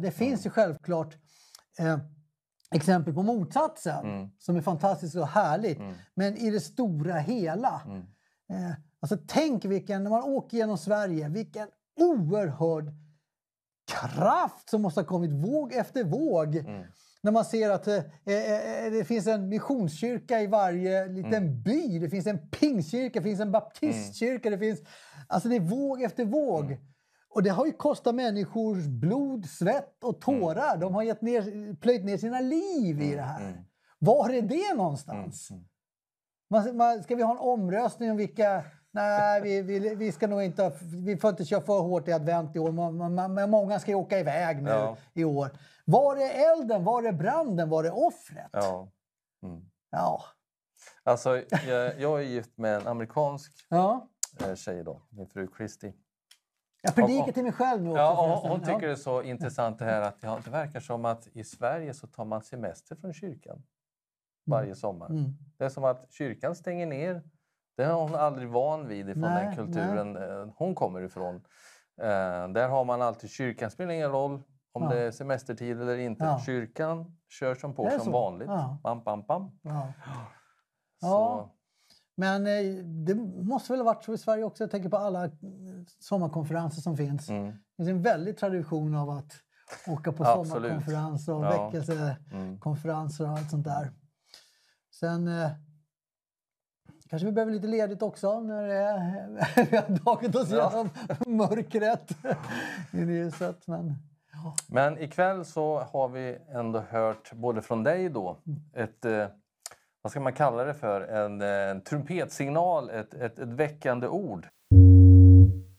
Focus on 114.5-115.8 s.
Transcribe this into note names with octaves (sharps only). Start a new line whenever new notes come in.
F#2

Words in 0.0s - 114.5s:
Det finns ju självklart eh, exempel på motsatsen som är fantastiskt och härligt. Men i det stora hela. Eh, alltså tänk vilken, när man åker genom Sverige, vilken oerhörd kraft som måste ha kommit våg efter våg. När man ser att eh, eh, det finns en missionskyrka i varje liten by. Det finns en pingstkyrka, det finns en baptistkyrka. Det, finns, alltså det är våg efter våg. Och det har ju kostat människors blod, svett och tårar. De har gett ner, plöjt ner sina liv i det här. Var är det någonstans? Man, man, ska vi ha en omröstning om vilka... Nej, vi, vi, vi ska nog inte... Vi får inte köra för hårt i advent i år. Man, man, många ska ju åka iväg nu Ja. i år. Var är elden? Var är branden? Var är offret? Ja. Ja. Alltså, jag, jag är gift med en amerikansk ja. eh, tjej då, min fru Christy. Jag predikar till mig själv nu också. Ja, förresten. hon tycker det är så intressant det här att ja, det verkar som att i Sverige så tar man semester från kyrkan varje sommar. Mm. Det är som att kyrkan stänger ner. Det har hon aldrig van vid ifrån Nej, den kulturen eh, hon kommer ifrån. Eh, där har man alltid kyrkan spelar ingen roll om Ja. det är semestertid eller inte. Ja. Kyrkan kör som på är som så. vanligt. Ja. Bam, bam, bam. Ja. Så, Ja. Men eh, det måste väl ha varit så i Sverige också. Jag tänker på alla eh, sommarkonferenser som finns. Mm. Det finns en väldig tradition av att åka på Absolut. sommarkonferenser och Ja. Väckelsekonferenser och allt sånt där. Sen eh, kanske vi behöver lite ledigt också när det är, vi har tagit oss Ja. igenom mörkret in i ljuset. Men, Men ikväll så har vi ändå hört både från dig då ett, eh, vad ska man kalla det för, en, eh, en trumpetssignal, ett, ett, ett väckande ord.